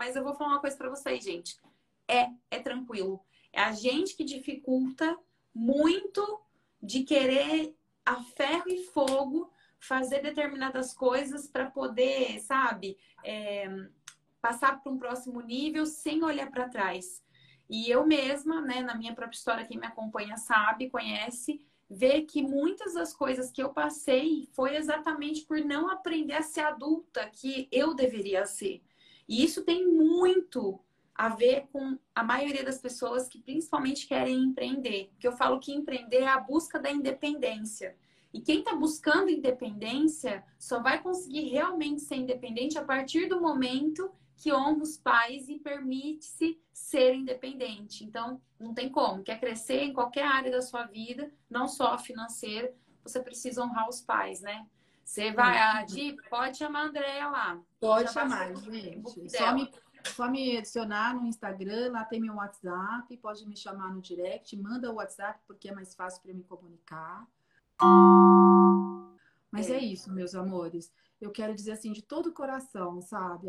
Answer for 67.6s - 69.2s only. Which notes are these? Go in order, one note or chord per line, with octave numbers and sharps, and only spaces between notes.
G3 F4 F#5 A#5 C6 D6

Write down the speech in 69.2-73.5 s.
Mas é. é. isso, meus amores. Eu quero dizer assim, de todo o coração, sabe?